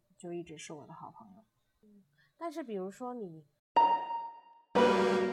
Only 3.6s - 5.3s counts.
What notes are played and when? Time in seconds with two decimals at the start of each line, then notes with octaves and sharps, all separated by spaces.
3.76 A#5
4.75 G3 A#3 F#4 B4 B5